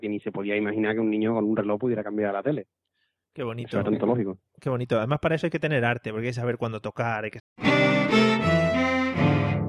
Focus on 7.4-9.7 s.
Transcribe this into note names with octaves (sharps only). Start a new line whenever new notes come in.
C3 D#3 G3 D4
C3 A3 A4 A#4
F2 E3 E5
C4
E2 G#2 D3 F3